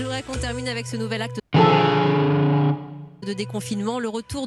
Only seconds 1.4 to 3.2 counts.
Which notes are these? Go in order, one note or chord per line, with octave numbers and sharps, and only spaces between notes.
D3 D#3 F3 G#4 A4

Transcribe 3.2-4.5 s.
de déconfinement, le retour